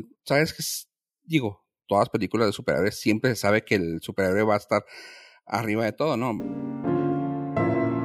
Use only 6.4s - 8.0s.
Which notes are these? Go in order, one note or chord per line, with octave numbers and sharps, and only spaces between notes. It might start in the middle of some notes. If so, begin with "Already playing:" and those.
Already playing: C#3 G3 A#3 D4
D3 F3 C#4 F4
A#2 F3 A#3 C#4 E4 E5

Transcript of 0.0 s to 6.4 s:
sabes que, digo, todas las películas de superhéroes siempre se sabe que el superhéroe va a estar arriba de todo, ¿no?